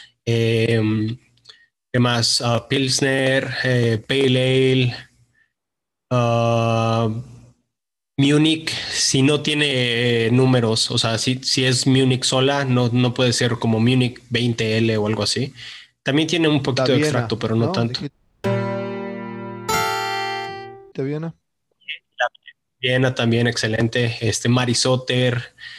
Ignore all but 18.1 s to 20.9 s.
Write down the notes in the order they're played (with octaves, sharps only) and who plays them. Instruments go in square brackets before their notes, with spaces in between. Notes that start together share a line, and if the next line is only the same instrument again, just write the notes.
[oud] A#2 [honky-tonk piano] G3
[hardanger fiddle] G4 [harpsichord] A4 F5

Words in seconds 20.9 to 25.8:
Viena? Viena también, excelente. Este Marisotter.